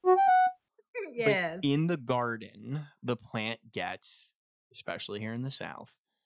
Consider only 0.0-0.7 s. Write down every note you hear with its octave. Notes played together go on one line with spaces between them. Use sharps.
F#4
G5
F#5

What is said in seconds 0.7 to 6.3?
yes. But in the garden, the plant gets, especially here in the South,